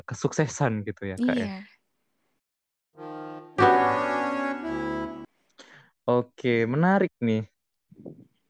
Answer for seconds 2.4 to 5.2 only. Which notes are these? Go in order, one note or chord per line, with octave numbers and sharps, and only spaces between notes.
D#3 F3
B3 C#4 D4 F#4 G4 C#5
D2 E4